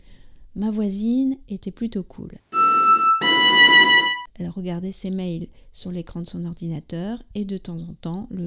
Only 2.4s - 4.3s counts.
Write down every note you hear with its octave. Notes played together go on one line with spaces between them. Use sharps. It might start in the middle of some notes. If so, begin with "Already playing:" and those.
E6
B5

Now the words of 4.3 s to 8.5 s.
Elle regardait ses mails sur l'écran de son ordinateur et de temps en temps le